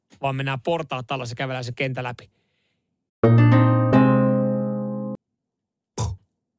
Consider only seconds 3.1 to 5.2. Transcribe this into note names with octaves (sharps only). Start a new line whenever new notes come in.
A#2 D#4
D4
C4 D#4
C3 G#3 C4